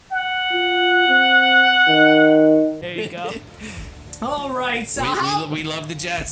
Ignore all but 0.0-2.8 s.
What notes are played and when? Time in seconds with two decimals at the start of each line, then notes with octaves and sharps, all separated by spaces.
0.11 F#5
0.53 F4
1.09 C4
1.89 D#3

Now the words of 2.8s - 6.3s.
There you go. All right, We, Sal. how, we, we love the Jets.